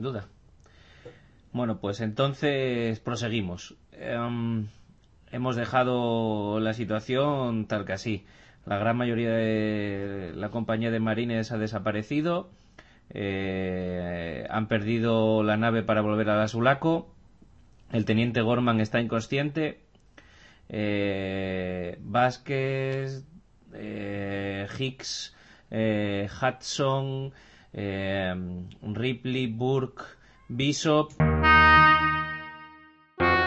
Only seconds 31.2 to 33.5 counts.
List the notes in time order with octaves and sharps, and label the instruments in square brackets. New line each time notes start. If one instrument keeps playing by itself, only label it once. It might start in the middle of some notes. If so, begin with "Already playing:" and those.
Already playing: [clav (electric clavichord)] D#2 D#3
[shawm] D#4
[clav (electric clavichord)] F2 F3 [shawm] F#4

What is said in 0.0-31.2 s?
duda. Bueno, pues entonces proseguimos. Em, hemos dejado la situación tal que así. La gran mayoría de la compañía de marines ha desaparecido eh, han perdido la nave para volver a la Sulaco El teniente Gorman está inconsciente. Eh, Vázquez, eh, Hicks, Hudson, eh, Ripley, Burke, Bishop,